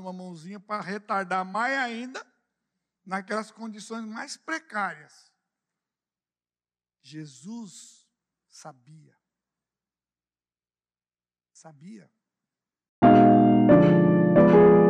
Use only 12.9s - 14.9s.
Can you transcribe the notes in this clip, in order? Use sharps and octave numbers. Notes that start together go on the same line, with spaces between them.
B2 G#3 D#4 F5
D3 F3 G#3 D4 D5
F3 G#3 B3 D5
G#4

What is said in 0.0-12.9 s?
uma mãozinha para retardar mais ainda naquelas condições mais precárias. Jesus sabia. Sabia.